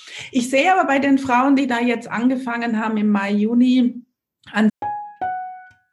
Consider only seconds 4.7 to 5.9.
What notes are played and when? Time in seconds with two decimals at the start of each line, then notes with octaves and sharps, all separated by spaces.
4.82 G#5
5.21 F#5